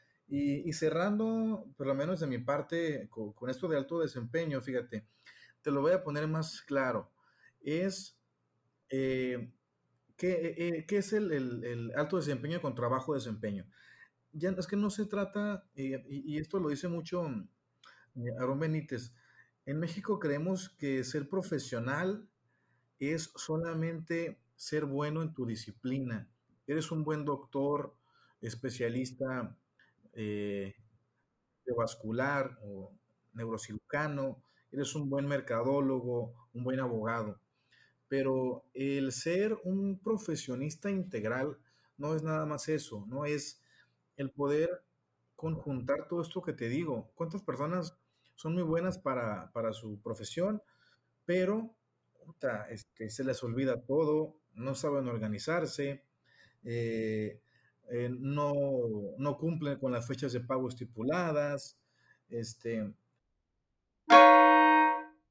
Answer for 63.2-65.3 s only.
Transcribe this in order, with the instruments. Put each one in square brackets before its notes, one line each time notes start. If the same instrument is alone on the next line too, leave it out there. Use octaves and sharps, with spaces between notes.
[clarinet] D#4 [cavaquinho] B4 C#5 F5